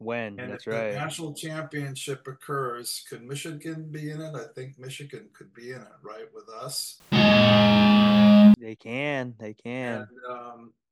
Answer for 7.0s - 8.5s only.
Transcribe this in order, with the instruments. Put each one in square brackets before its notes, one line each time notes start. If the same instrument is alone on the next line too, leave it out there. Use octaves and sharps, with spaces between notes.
[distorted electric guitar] G#3 F#5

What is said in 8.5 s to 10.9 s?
They can. They can. And um,